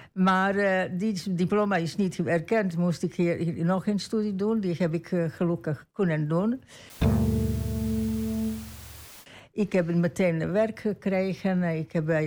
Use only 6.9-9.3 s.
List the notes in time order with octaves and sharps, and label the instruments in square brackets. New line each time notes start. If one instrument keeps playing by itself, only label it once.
[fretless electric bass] D2 G2 A#2 [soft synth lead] A3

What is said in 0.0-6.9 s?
maar die diploma is niet erkend. Moest ik hier nog een studie doen. Die heb ik gelukkig kunnen doen.